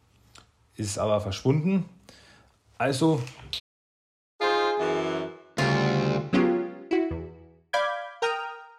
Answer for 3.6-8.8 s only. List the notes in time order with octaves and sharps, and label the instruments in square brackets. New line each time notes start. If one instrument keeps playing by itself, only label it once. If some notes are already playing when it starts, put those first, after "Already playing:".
[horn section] D#4 F4 C5 [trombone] G#4
[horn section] F#2 E3
[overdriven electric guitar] D2 [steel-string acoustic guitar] C#3 G3 [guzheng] F4
[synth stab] F#3 G#3 B3 C#4 F4 G4
E4 F#4
E2
D5 F5 B5 D6 G6 G#6
A#4 G5 A#5 D#6 F6